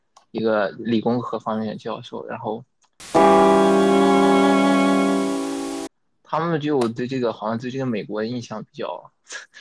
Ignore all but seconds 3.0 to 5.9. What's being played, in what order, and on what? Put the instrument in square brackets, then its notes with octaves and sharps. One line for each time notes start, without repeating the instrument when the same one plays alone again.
[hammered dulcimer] E3 G4 [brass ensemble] G3 F4 [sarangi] C#4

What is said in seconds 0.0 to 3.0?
一个理工科方面的教授，然后